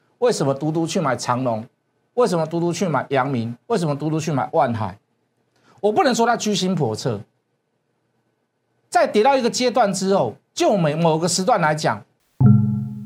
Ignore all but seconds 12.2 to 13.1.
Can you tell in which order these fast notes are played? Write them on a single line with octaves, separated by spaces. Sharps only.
C3 A2 G#3